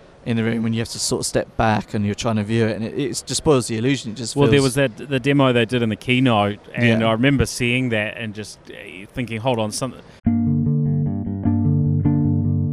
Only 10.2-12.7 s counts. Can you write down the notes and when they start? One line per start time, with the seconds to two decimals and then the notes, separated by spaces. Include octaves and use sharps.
10.26 G2 A#3 D4
10.47 D3
10.66 D3
10.86 G2
11.06 G2
11.26 G2
11.45 G2 A#3 D4
11.65 D3
11.86 G2
12.05 D3 A#3 D4
12.25 G2
12.45 D3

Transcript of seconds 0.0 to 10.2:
in the room when you have to sort of step back and you're trying to view it, and it, it just spoils the illusion. It just Well, there was that the demo they did in the keynote, and Yeah. I remember seeing that and just uh, thinking, "Hold on, something."